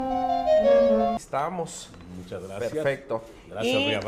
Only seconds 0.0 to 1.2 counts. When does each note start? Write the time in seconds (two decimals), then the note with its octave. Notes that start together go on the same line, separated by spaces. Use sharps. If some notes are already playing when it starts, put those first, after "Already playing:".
Already playing: C4
0.10 F#5
0.28 F5
0.46 D#5
0.58 A3
0.63 A#3 C#5
0.87 A3
0.98 F5